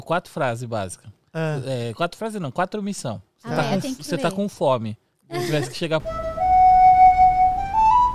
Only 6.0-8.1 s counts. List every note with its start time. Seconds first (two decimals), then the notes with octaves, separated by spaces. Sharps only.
6.05 E5
6.22 E5
6.39 F#5
7.56 G5
7.73 A5
7.90 B5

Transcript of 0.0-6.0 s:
quatro frases básicas. Ah, É, quatro frases não, quatro missão. Você, Ah, tá, é, com, você tá com fome. Se tivesse que chegar